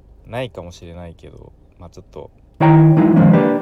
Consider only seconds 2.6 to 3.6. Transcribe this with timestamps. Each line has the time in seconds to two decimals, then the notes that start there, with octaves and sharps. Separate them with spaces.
2.61 D#3 E4 C#5 G5 A#5
2.97 E3 F#3 G#3 D#4 E4
3.16 D3 D#3 F3 G#3 A#3 C#4
3.33 A#3 D4 G4 B4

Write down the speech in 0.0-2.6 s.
ないかもしれないけど。まあちょっと